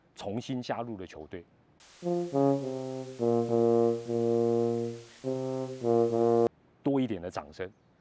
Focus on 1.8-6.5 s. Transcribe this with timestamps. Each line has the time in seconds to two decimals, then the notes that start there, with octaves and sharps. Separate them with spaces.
2.04 F3
2.33 C#3
2.62 C3
3.20 A#2
3.49 A#2
4.08 A#2
5.24 C3
5.83 A#2
6.11 A#2